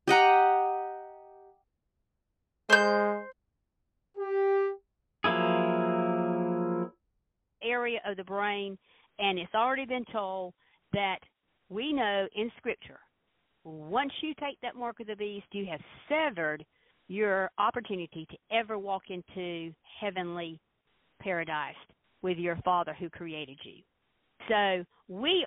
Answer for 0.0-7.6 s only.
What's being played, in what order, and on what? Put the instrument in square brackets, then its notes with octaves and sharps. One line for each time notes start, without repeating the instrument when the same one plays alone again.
[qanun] G4 D#5 F#5 A#5
[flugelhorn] G#3 [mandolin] C5 G6
[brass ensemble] G4
[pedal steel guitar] F3 F#3 A#3 E4 G#4